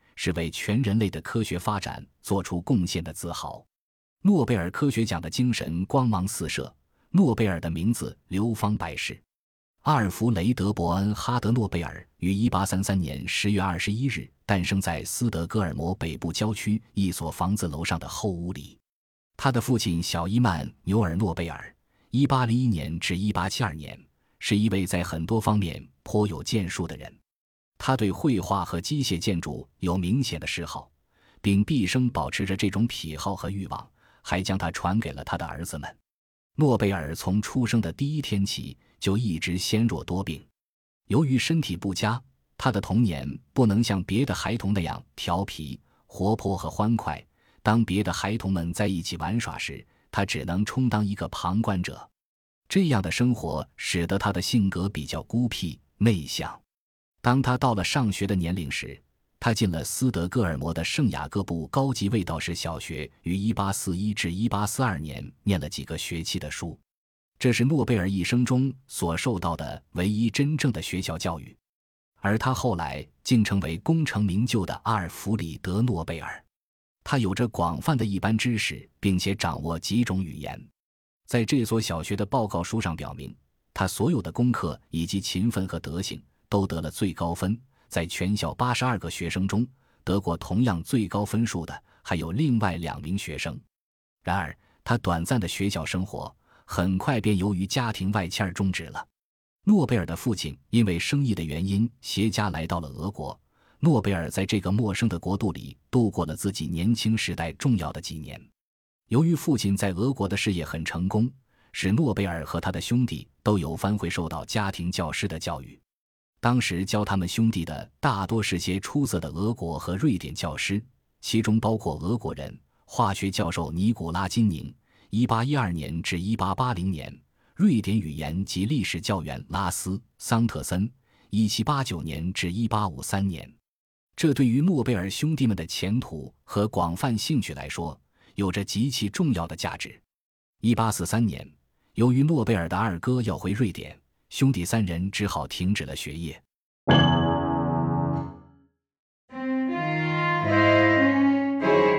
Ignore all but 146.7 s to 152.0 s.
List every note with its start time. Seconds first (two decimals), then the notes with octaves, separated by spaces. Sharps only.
146.87 F#1 E2 G#6 F#7
149.30 C4
149.70 D#3 F4
150.44 G#2 E4 C5 D#5 F5
150.98 C#4
151.61 D#3 F#3 E4 G#4 C5 C#5